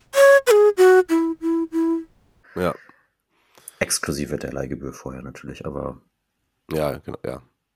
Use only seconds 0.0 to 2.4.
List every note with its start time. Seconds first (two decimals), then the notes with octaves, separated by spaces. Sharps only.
0.15 C#5
0.47 B4
0.51 G#4
0.78 F#4
1.10 E4
1.41 E4
1.72 E4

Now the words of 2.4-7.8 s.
Ja. Exklusive der Leihgebühr vorher natürlich, aber. Ja, genau, ja.